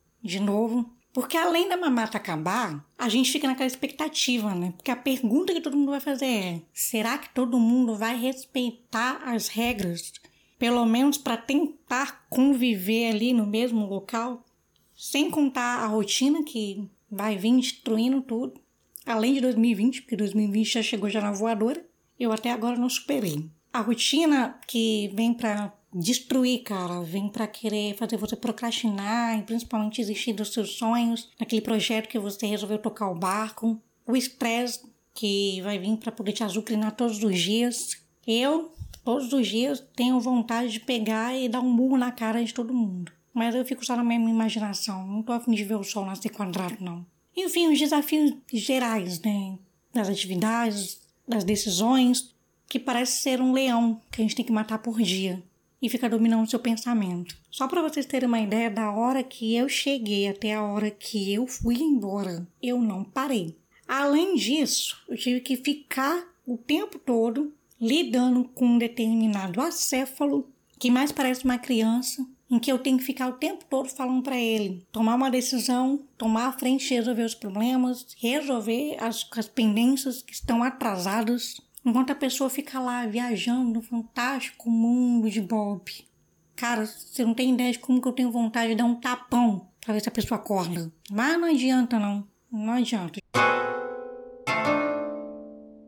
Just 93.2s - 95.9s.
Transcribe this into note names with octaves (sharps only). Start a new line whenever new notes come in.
B3 C4 F#4 G#4 A4 D#5
A3 C4 F4 A4
D4 D#4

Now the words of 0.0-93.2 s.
de novo. Porque além da mamata acabar, a gente fica naquela expectativa, né? Porque a pergunta que todo mundo vai fazer é: será que todo mundo vai respeitar as regras? Pelo menos para tentar conviver ali no mesmo local? Sem contar a rotina que vai vir destruindo tudo. Além de 2020, porque 2020 já chegou já na voadora, eu até agora não superei. A rotina que vem para destruir, cara. Vem para querer fazer você procrastinar e principalmente desistir dos seus sonhos, naquele projeto que você resolveu tocar o barco. O estresse que vai vir para poder te azucrinar todos os dias. Eu, todos os dias, tenho vontade de pegar e dar um murro na cara de todo mundo. Mas eu fico só na minha imaginação. Não tô afim de ver o sol nascer quadrado, não. Enfim, os desafios gerais, né? Das atividades, das decisões, que parece ser um leão que a gente tem que matar por dia e fica dominando o seu pensamento. Só para vocês terem uma ideia da hora que eu cheguei até a hora que eu fui embora, eu não parei. Além disso, eu tive que ficar o tempo todo lidando com um determinado acéfalo que mais parece uma criança, em que eu tenho que ficar o tempo todo falando para ele tomar uma decisão, tomar a frente, resolver os problemas, resolver as, as pendências que estão atrasadas Enquanto a pessoa fica lá viajando no fantástico mundo de Bob. Cara, você não tem ideia de como que eu tenho vontade de dar um tapão pra ver se a pessoa acorda. Mas não adianta não. Não adianta.